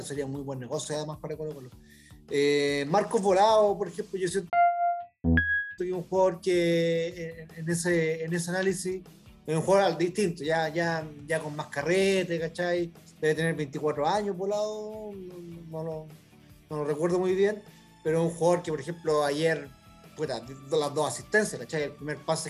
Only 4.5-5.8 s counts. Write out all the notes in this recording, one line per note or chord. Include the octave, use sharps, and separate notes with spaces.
F5
E2
G#6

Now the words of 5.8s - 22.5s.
que es un jugador que en, en ese, en ese análisis es un jugador distinto, ya, ya, ya con más carrete, ¿cachai? Debe tener 24 años Volado, no, lo, no lo recuerdo muy bien, pero es un jugador que, por ejemplo, ayer, puta, dio las dos asistencias, ¿cachai? El primer pase